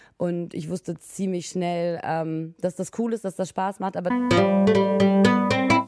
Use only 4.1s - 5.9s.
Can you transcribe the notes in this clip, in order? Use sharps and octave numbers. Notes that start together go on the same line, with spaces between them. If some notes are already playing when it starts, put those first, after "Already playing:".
Already playing: B3
F3
G3
A3
G3
G3
B3
C4
E4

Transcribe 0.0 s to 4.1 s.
Und ich wusste ziemlich schnell, ähm, dass das cool ist, dass das Spaß macht, aber